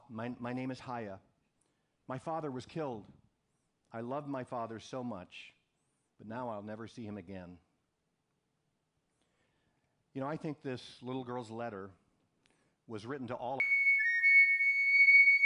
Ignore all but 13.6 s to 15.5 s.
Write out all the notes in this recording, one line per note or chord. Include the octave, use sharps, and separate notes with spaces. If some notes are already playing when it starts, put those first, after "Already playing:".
Already playing: C#7
A6
A#6
C#7
C#7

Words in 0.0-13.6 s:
my, my name is Haya. My father was killed. I loved my father so much, but now I'll never see him again. You know, I think this little girl's letter was written to all